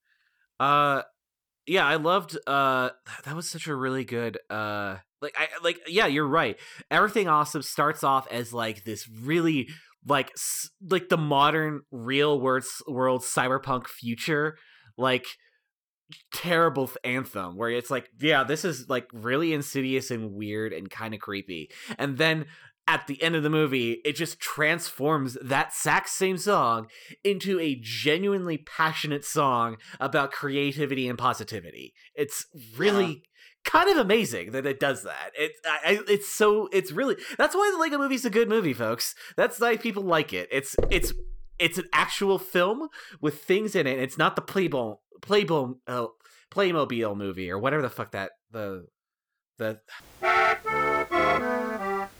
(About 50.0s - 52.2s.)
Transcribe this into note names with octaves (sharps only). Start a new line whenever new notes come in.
F#4 A4 E5 F5 G5
D2 A4
D#2 G#2 F4 E5 C#6
A3 B3
G3 G4